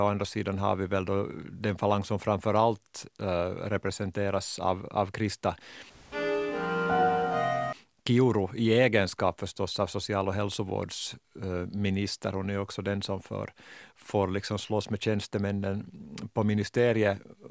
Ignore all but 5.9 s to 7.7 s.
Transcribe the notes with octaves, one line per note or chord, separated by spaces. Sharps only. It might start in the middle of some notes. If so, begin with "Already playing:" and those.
E3 D4 G#4
F3 G3 C4 A#4
F#5
C3 A#3 D#5 F5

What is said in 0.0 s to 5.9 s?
Å andra sidan har vi väl då den falang som framför allt uh, representeras av, av Krista